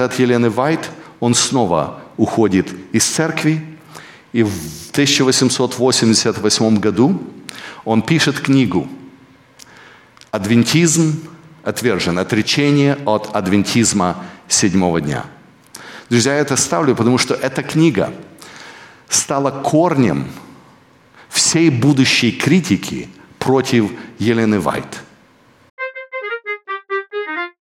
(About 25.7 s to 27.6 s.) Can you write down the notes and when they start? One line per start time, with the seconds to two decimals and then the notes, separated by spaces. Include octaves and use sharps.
25.79 C5
25.95 C5
26.13 C5
26.21 G#4
26.29 A#4
26.46 G#4
26.68 G4
26.90 G4
27.13 G#4
27.27 D#4
27.36 F4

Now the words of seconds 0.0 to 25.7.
от Елены Вайт, он снова уходит из церкви, и в 1888 году он пишет книгу «Адвентизм отвержен. Отречение от адвентизма седьмого дня». Друзья, я это ставлю, потому что эта книга стала корнем всей будущей критики против Елены Вайт.